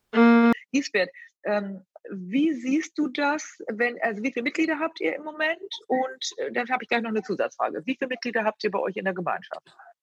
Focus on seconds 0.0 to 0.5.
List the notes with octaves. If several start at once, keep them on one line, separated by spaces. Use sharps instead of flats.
A#3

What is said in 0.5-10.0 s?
Giesbert, ähm, wie siehst du das, wenn, also wie viele Mitglieder habt ihr im Moment? Und äh, dann habe ich gleich noch eine Zusatzfrage. Wie viele Mitglieder habt ihr bei euch in der Gemeinschaft?